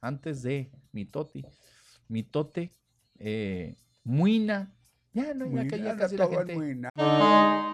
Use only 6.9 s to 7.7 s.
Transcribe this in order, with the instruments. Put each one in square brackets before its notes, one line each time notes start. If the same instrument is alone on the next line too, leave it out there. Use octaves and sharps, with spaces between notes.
[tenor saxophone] D3 [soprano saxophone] D#4
[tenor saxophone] G#3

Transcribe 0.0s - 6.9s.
Antes de mitoti, mitote, eh, muina. Ya no, ya, que- ya casi la gente.